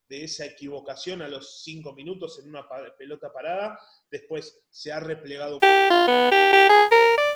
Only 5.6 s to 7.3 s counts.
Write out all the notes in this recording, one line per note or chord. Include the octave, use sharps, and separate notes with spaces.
G4
F4
B3
G4
G4
G#4
A#4
D5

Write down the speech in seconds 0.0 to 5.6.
esa equivocación a los cinco minutos en una pelota parada. Después se ha replegado